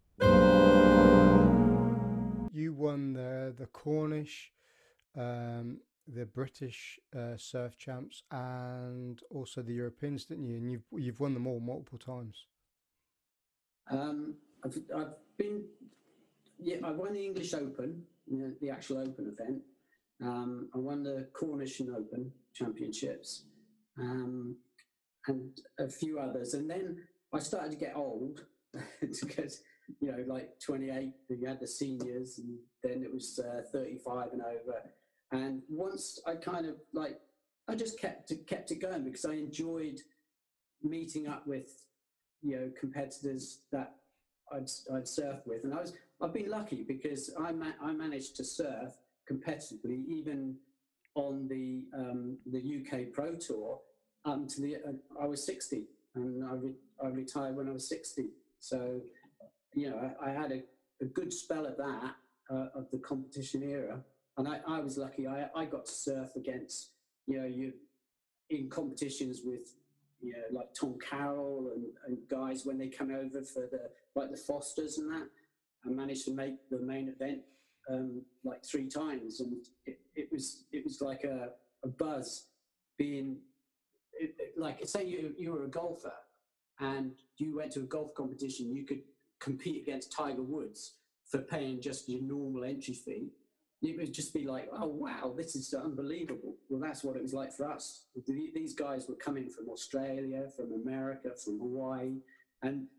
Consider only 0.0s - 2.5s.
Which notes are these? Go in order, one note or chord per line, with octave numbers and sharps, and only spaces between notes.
B1 G2 G#3 A#3 B4 C5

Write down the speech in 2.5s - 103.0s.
you won the the Cornish, um, the British uh, surf champs, and also the Europeans, didn't you? And you've you've won them all multiple times. Um, I've I've been, yeah, I won the English Open, the, the actual Open event. Um, I won the Cornish Open Championships um, and a few others. And then I started to get old because, you know, like 28, you had the seniors, and then it was uh, 35 and over. And once I kind of like, I just kept it, kept it going because I enjoyed meeting up with, you know, competitors that I'd, I'd surf with. And I was, I've been lucky because I, ma- I managed to surf competitively, even on the um, the UK Pro Tour. Um, to the uh, I was 60, and I, re- I retired when I was 60. So, you know, I, I had a, a, good spell at that uh, of the competition era, and I, I was lucky. I, I got to surf against you know you in competitions with you know like Tom Carroll and, and guys when they come over for the like the Fosters and that. I managed to make the main event um, like three times, and it, it was it was like a, a buzz being it, it, like say you you were a golfer and you went to a golf competition, you could compete against Tiger Woods for paying just your normal entry fee. It would just be like, oh wow, this is unbelievable. Well, that's what it was like for us. These guys were coming from Australia, from America, from Hawaii, and